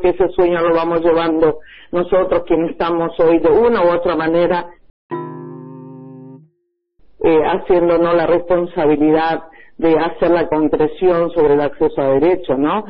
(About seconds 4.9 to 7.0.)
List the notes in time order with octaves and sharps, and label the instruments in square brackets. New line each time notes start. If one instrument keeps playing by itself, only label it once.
[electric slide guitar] C3 [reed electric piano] D#3 [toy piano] F4 G5 E6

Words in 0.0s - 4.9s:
que ese sueño lo vamos llevando nosotros quienes estamos hoy de una u otra manera